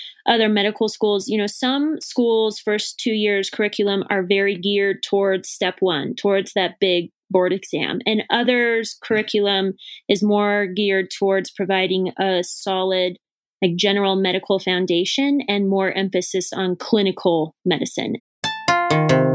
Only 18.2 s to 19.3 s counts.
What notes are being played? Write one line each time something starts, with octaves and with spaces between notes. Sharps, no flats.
A5
F4
D#3
C3